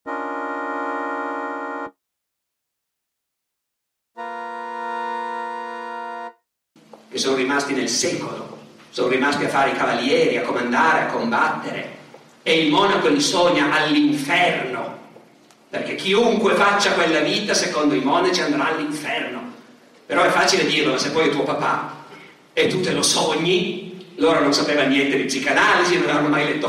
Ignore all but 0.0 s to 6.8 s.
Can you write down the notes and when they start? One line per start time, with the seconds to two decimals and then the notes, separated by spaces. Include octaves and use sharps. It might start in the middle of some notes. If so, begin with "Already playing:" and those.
0.07 C#4 D4 F4 A#4 D#5
4.17 A#3 F4 B4 A#5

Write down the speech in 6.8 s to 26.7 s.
che sono rimasti nel secolo, sono rimasti a fare i cavalieri, a comandare, a combattere, e il monaco li sogna all'inferno, perché chiunque faccia quella vita, secondo i monaci, andrà all'inferno. Però è facile dirlo, ma se poi è tuo papà e tu te lo sogni, loro non sapevano niente di psicanalisi, non avevano mai letto